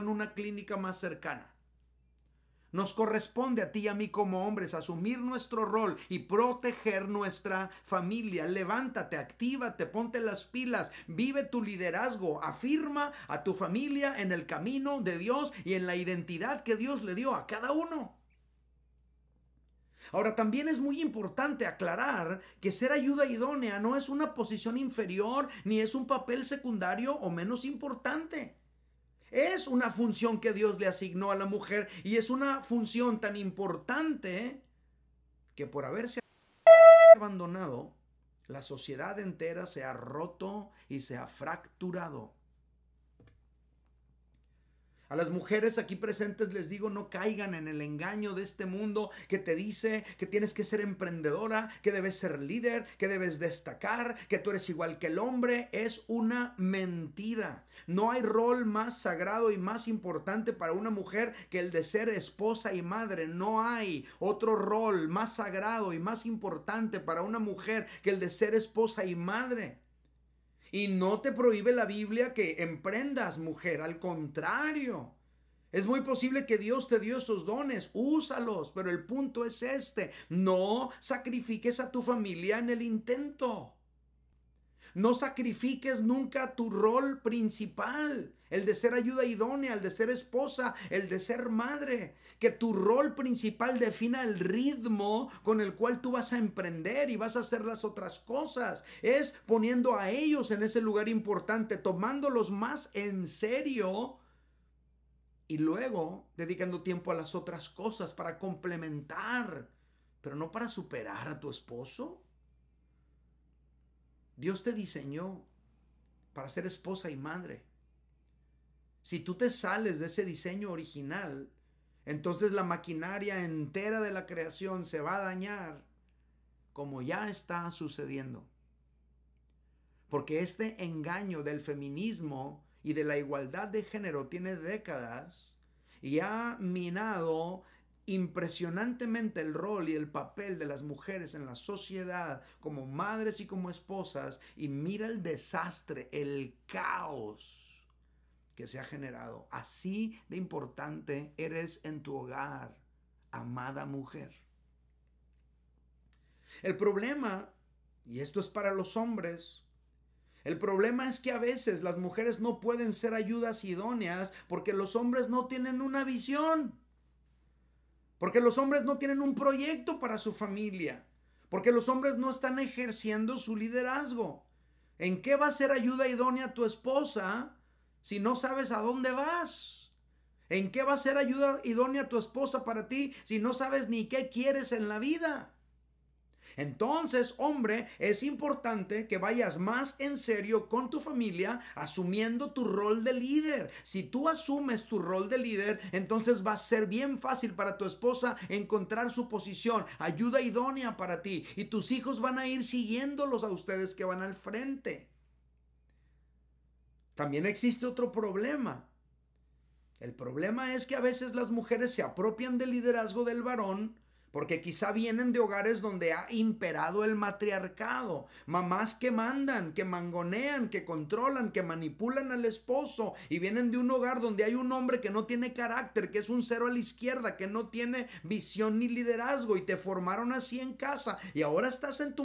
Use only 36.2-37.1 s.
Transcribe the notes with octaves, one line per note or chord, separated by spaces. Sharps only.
E5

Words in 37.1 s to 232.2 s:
abandonado, la sociedad entera se ha roto y se ha fracturado. A las mujeres aquí presentes les digo, no caigan en el engaño de este mundo que te dice que tienes que ser emprendedora, que debes ser líder, que debes destacar, que tú eres igual que el hombre. Es una mentira. No hay rol más sagrado y más importante para una mujer que el de ser esposa y madre. No hay otro rol más sagrado y más importante para una mujer que el de ser esposa y madre. Y no te prohíbe la Biblia que emprendas, mujer, al contrario. Es muy posible que Dios te dio esos dones, úsalos, pero el punto es este, no sacrifiques a tu familia en el intento. No sacrifiques nunca tu rol principal, el de ser ayuda idónea, el de ser esposa, el de ser madre. Que tu rol principal defina el ritmo con el cual tú vas a emprender y vas a hacer las otras cosas. Es poniendo a ellos en ese lugar importante, tomándolos más en serio y luego dedicando tiempo a las otras cosas para complementar, pero no para superar a tu esposo. Dios te diseñó para ser esposa y madre. Si tú te sales de ese diseño original, entonces la maquinaria entera de la creación se va a dañar como ya está sucediendo. Porque este engaño del feminismo y de la igualdad de género tiene décadas y ha minado impresionantemente el rol y el papel de las mujeres en la sociedad como madres y como esposas y mira el desastre, el caos que se ha generado. Así de importante eres en tu hogar, amada mujer. El problema, y esto es para los hombres, el problema es que a veces las mujeres no pueden ser ayudas idóneas porque los hombres no tienen una visión. Porque los hombres no tienen un proyecto para su familia. Porque los hombres no están ejerciendo su liderazgo. ¿En qué va a ser ayuda idónea tu esposa si no sabes a dónde vas? ¿En qué va a ser ayuda idónea tu esposa para ti si no sabes ni qué quieres en la vida? Entonces, hombre, es importante que vayas más en serio con tu familia asumiendo tu rol de líder. Si tú asumes tu rol de líder, entonces va a ser bien fácil para tu esposa encontrar su posición, ayuda idónea para ti y tus hijos van a ir siguiéndolos a ustedes que van al frente. También existe otro problema. El problema es que a veces las mujeres se apropian del liderazgo del varón porque quizá vienen de hogares donde ha imperado el matriarcado, mamás que mandan, que mangonean, que controlan, que manipulan al esposo. Y vienen de un hogar donde hay un hombre que no tiene carácter, que es un cero a la izquierda, que no tiene visión ni liderazgo. Y te formaron así en casa. Y ahora estás en tu